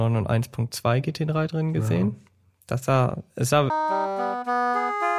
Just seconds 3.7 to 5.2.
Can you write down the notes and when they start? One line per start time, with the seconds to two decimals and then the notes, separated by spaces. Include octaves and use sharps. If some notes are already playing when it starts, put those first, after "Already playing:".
Already playing: D#4
3.90 G3
4.18 B3
4.46 B3
4.75 G#4
5.02 F4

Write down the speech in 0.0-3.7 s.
991.2 GT3 drin gesehen. Das sah, es sah,